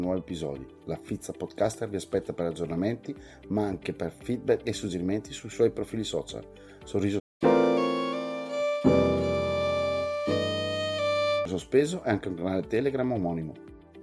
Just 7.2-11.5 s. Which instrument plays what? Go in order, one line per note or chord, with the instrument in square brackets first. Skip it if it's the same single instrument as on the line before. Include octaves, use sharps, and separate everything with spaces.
[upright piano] E3 A3 C4 F4 A#4 [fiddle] D5
[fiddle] C#5
D5
D5
[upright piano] F2 C3 E3 G3 A#3 [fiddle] D5
[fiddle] D5
[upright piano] G2 E3 A3 [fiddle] D#5
[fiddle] D5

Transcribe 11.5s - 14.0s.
Sospeso è anche un canale Telegram omonimo.